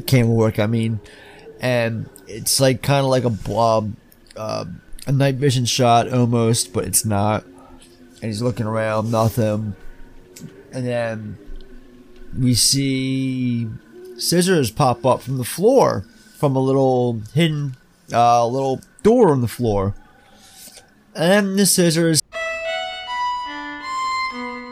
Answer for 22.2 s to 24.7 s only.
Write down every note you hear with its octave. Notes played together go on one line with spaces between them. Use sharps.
E5
F#5
B5
D4
C6
B3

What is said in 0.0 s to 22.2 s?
camera work. I mean, and it's like kind of like a blob, uh, a night vision shot almost, but it's not. And he's looking around, nothing. And then we see scissors pop up from the floor from a little hidden, uh, little door on the floor. And the scissors